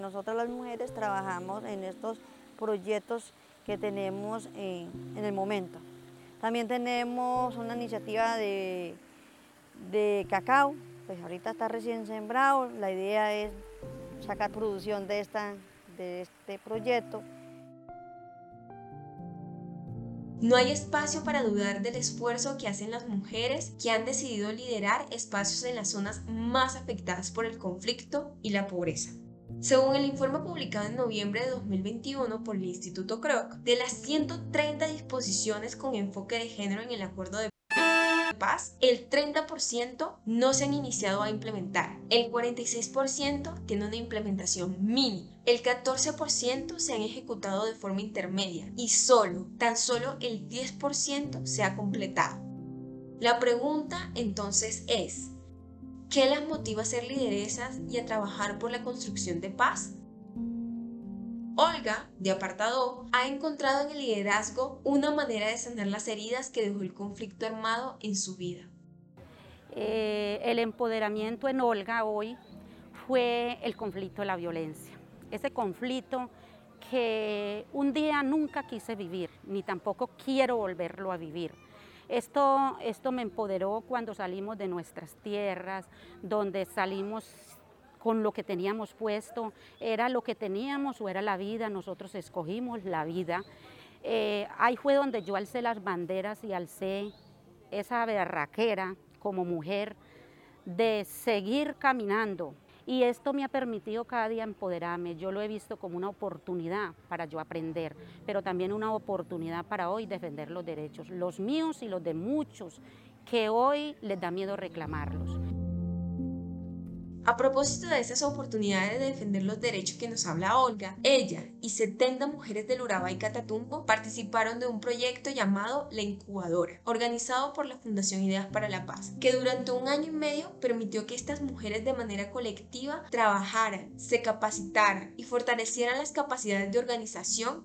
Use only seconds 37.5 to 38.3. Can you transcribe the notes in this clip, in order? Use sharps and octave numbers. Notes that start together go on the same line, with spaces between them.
E4 A5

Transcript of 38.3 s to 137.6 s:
paz, el 30% no se han iniciado a implementar, el 46% tiene una implementación mínima, el 14% se han ejecutado de forma intermedia y solo, tan solo el 10% se ha completado. La pregunta entonces es, ¿qué las motiva a ser lideresas y a trabajar por la construcción de paz? Olga, de apartado, ha encontrado en el liderazgo una manera de sanar las heridas que dejó el conflicto armado en su vida. Eh, el empoderamiento en Olga hoy fue el conflicto de la violencia. Ese conflicto que un día nunca quise vivir, ni tampoco quiero volverlo a vivir. Esto, esto me empoderó cuando salimos de nuestras tierras, donde salimos con lo que teníamos puesto, era lo que teníamos o era la vida, nosotros escogimos la vida. Eh, ahí fue donde yo alcé las banderas y alcé esa berraquera como mujer de seguir caminando. Y esto me ha permitido cada día empoderarme. Yo lo he visto como una oportunidad para yo aprender, pero también una oportunidad para hoy defender los derechos, los míos y los de muchos, que hoy les da miedo reclamarlos. A propósito de esas oportunidades de defender los derechos que nos habla Olga, ella y 70 mujeres del Urabá y Catatumbo participaron de un proyecto llamado La Incubadora, organizado por la Fundación Ideas para la Paz, que durante un año y medio permitió que estas mujeres de manera colectiva trabajaran, se capacitaran y fortalecieran las capacidades de organización